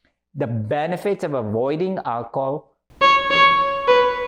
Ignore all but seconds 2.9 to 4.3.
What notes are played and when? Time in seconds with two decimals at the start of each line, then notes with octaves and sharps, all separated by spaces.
3.01 C#5
3.30 C#5
3.88 B4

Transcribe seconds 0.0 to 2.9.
The benefits of avoiding alcohol